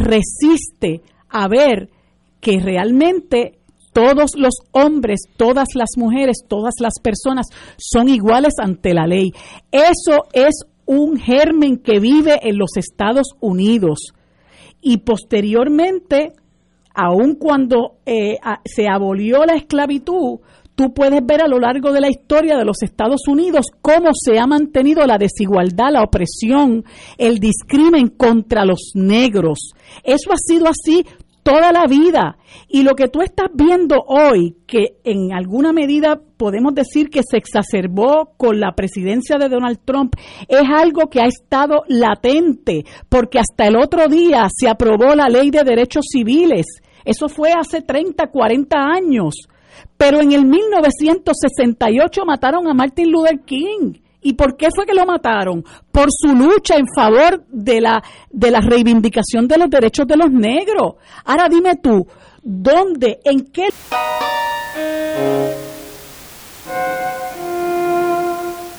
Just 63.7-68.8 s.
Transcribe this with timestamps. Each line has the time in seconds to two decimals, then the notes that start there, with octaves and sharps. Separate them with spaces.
63.92 D#5 F#5 A#5 B5
64.21 D5 D6
64.75 D#4
65.15 C#3 C4
66.68 C5 F#5
67.35 F4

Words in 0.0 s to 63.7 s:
resiste a ver que realmente todos los hombres, todas las mujeres, todas las personas son iguales ante la ley. Eso es un germen que vive en los Estados Unidos y posteriormente, aun cuando eh, se abolió la esclavitud, tú puedes ver a lo largo de la historia de los Estados Unidos cómo se ha mantenido la desigualdad, la opresión, el discrimen contra los negros. Eso ha sido así toda la vida. Y lo que tú estás viendo hoy, que en alguna medida podemos decir que se exacerbó con la presidencia de Donald Trump, es algo que ha estado latente, porque hasta el otro día se aprobó la ley de derechos civiles. Eso fue hace 30, 40 años. Pero en el 1968 mataron a Martin Luther King ¿Y por qué fue que lo mataron? Por su lucha en favor de la, de la reivindicación de los derechos de los negros. Ahora dime tú, ¿dónde, en qué